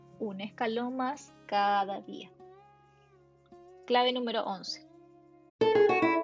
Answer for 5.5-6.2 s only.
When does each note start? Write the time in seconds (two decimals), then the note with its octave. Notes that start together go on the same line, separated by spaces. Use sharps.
5.61 A4
5.75 G#4
5.89 F#4
6.02 E4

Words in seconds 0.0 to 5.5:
un escalón más cada día. Clave número 11.